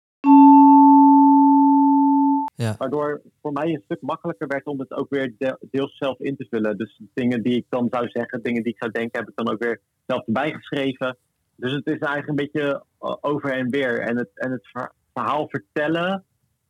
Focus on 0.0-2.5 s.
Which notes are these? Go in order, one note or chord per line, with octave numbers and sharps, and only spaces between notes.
C#4 A5